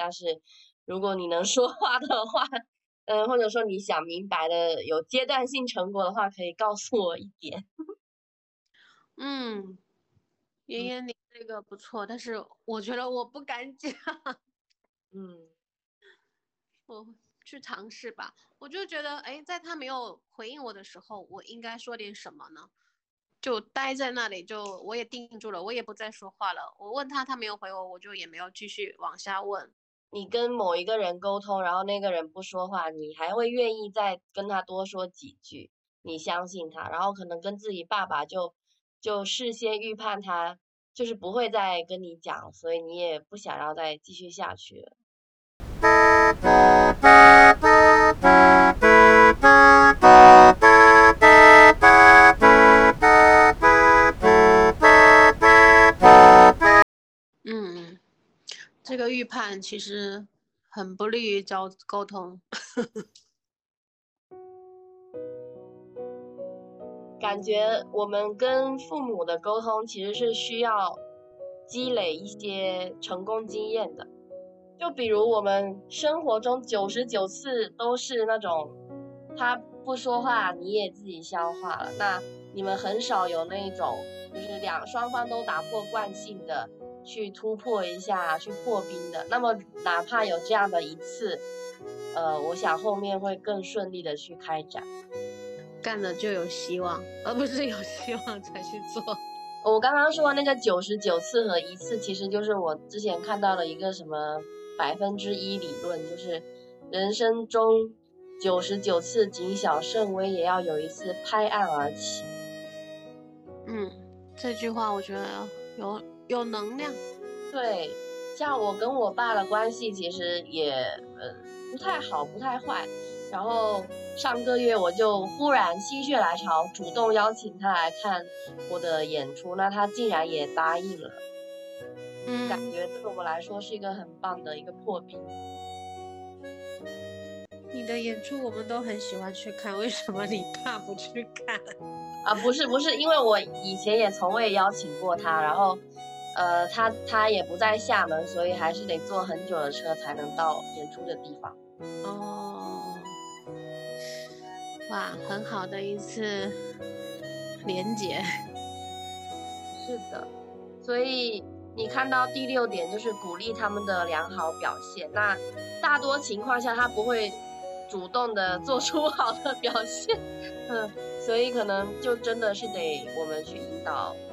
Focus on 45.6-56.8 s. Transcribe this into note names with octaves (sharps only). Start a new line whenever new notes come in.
E4 A4 D#5
F#3 B3 D#4 G#4
C#4 G#4 D#5 F#5
D#4 A4 D#5
F#3 C#4 E4
A3 E4 B4
C#4 G#4 C#5
F#3 B3 D#4 F#4
E4 A4 C#5
D#4 A4 E5
E4 G#4 C#5 F#5
A3 C#4 E4 B4
D#4 A4 D#5 F#5
E4 G#4 B4
F#3 A3 E4 A4
D#4 A4 C#5 E5
E4 A4 C#5 E5
F#3 B3 D#4 A4
E4 G#4 D#5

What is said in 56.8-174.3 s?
嗯。这个预判其实很不利于交沟通，感觉我们跟父母的沟通其实是需要积累一些成功经验的。就比如我们生活中九十九次都是那种他不说话，你也自己消化了，那。你们很少有那种就是两双方都打破惯性的去突破一下去破冰的。那么哪怕有这样的一次，呃，我想后面会更顺利的去开展。干了就有希望，而不是有希望才去做。我刚刚说那个九十九次和一次，其实就是我之前看到了一个什么百分之一理论，就是人生中九十九次谨小慎微，也要有一次拍案而起。嗯，这句话我觉得有有能量。对，像我跟我爸的关系其实也呃不太好，不太坏。然后上个月我就忽然心血来潮，主动邀请他来看我的演出，那他竟然也答应了。嗯，感觉对我来说是一个很棒的一个破冰。你的演出我们都很喜欢去看，为什么你爸不去看？啊，不是不是，因为我以前也从未邀请过他，然后，呃，他他也不在厦门，所以还是得坐很久的车才能到演出的地方。哦。哇，很好的一次连接，是的，所以你看到第六点就是鼓励他们的良好表现。那大多情况下他不会主动的做出好的表现，嗯，所以可能就真的是得我们去引导